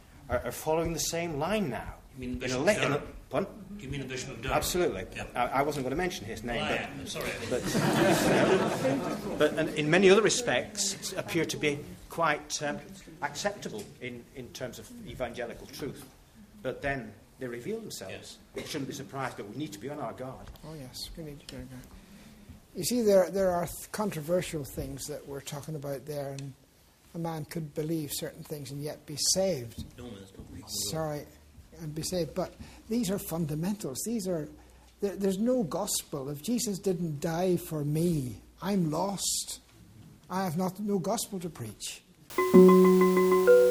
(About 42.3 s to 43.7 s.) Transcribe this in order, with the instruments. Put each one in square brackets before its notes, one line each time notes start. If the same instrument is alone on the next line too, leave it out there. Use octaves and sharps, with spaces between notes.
[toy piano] F#4
[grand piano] F#3 [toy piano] F#4
[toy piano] F#4
F#4
F#4
F#4
F#4
B4